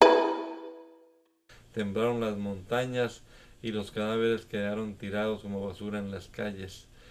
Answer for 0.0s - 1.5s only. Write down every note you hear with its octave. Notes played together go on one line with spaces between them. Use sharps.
E4 B4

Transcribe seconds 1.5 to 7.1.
Temblaron las montañas y los cadáveres quedaron tirados como basura en las calles.